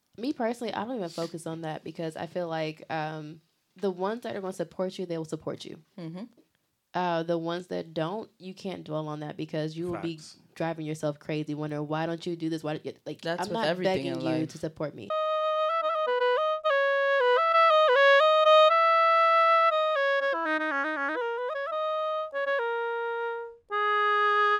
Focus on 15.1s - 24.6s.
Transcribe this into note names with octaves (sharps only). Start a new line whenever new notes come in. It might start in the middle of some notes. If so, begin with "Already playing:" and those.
Already playing: D#5
E5
D#5
E5
D#5
B4
B4
D#5
D#5
C#5
B4
E5
E5
D#5
B4
C#5
D#5
D#5
E5
D#5
C#5
C#5
E4
D#4
D#4
C#4
D#4
C#4
D#4
B4
A#4
B4
D#5
C#5
E5
D#5
C#5
C#5
A#4
G#4